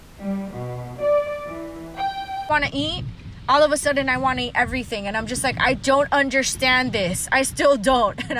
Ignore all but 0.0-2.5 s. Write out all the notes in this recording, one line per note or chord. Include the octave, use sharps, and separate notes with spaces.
G3
B2
D5
E3
G5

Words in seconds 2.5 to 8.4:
want to eat, all of a sudden I want to eat everything. And I'm just like, I don't understand this. I still don't. And